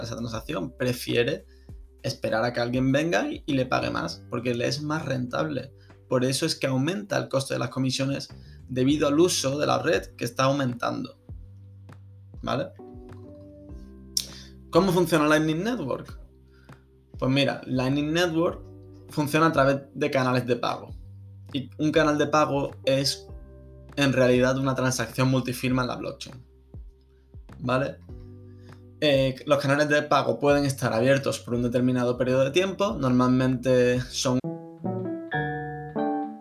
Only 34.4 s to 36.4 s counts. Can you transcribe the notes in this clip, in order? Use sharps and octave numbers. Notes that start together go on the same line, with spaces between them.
E3
A#2 F#3 F#4
E4
C2 D3 A#4 F#5 G#6 A6
A3 D4 G5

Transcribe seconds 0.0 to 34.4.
esa transacción. Prefiere esperar a que alguien venga y, le pague más, porque le es más rentable. Por eso es que aumenta el coste de las comisiones debido al uso de la red que está aumentando. ¿Vale? ¿Cómo funciona Lightning Network? Pues mira, Lightning Network funciona a través de canales de pago. Y un canal de pago es en realidad una transacción multifirma en la blockchain. ¿Vale? Eh, los canales de pago pueden estar abiertos por un determinado periodo de tiempo, normalmente son